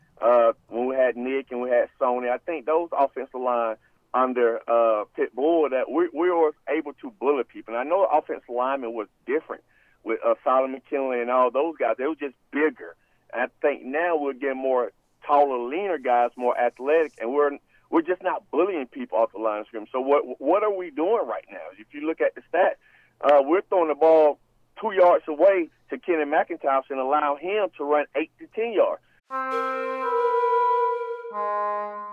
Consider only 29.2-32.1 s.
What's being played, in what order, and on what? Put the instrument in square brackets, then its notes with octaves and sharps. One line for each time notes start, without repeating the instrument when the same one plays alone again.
[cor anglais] C4
[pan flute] A#4
[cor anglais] B4
G#3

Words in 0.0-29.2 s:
uh, when we had Nick and we had Sony, I think those offensive line– under uh, Pitbull that we, we were able to bully people. And I know offensive lineman was different with uh, Solomon Kindley and all those guys. They were just bigger. I think now we're getting more taller, leaner guys, more athletic, and we're we're just not bullying people off the line of scrimmage. So what what are we doing right now? If you look at the stats, uh, we're throwing the ball two yards away to Kenny McIntosh and allow him to run eight to ten yards.